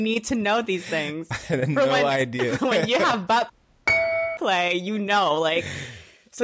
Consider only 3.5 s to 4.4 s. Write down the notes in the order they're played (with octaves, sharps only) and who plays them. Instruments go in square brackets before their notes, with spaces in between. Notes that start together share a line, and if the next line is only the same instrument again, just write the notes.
[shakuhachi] E5 [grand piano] C#7